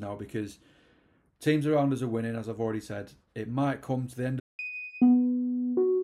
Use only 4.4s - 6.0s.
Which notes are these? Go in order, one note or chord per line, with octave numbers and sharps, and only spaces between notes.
D#7
B3
F#4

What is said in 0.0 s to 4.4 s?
now because teams around us are winning. As I've already said, it might come to the end